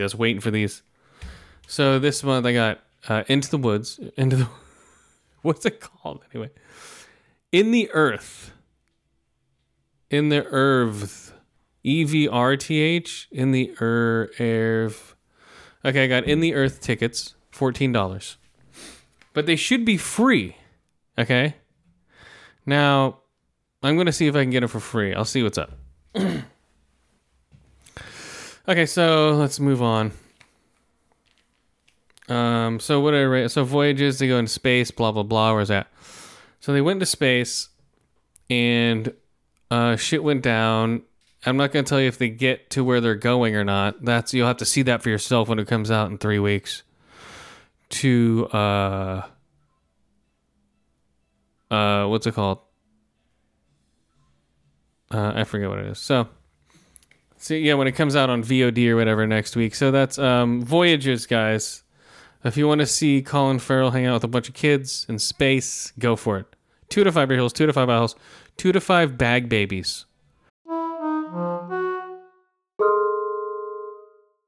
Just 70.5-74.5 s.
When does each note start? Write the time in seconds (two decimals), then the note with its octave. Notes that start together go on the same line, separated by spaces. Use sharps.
70.68 E4
70.97 D#4
71.29 F3
71.70 F#4
72.79 G#4 A4 D#5 C6 D#6 F6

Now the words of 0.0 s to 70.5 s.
I was waiting for these. So this month I got uh, Into the Woods. Into the what's it called anyway? In the Earth. In the Earth. E V R T H. In the Er Earth. Okay, I got In the Earth tickets. Fourteen dollars. But they should be free. Okay. Now, I'm gonna see if I can get it for free. I'll see what's up. okay, so let's move on. Um, so what did I? So voyages, they go into space, blah blah blah. Where's that? So they went to space, and uh, shit went down. I'm not gonna tell you if they get to where they're going or not. That's you'll have to see that for yourself when it comes out in three weeks. To uh, uh, what's it called? Uh, I forget what it is. So, see, yeah, when it comes out on VOD or whatever next week. So that's um, Voyages, guys. If you want to see Colin Farrell hang out with a bunch of kids in space, go for it. Two to five hills, two to five owls, two to five bag babies